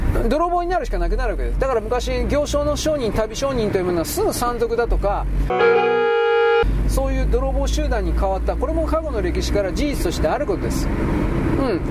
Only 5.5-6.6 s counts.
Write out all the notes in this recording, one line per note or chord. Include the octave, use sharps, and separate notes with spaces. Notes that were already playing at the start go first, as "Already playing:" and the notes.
Already playing: B2 F#3 B3
G#4 A#4
G#4 A#4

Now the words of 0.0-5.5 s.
泥棒になるしかなくなるわけです。だから昔行商の商人旅商人というものはすぐ山賊だとか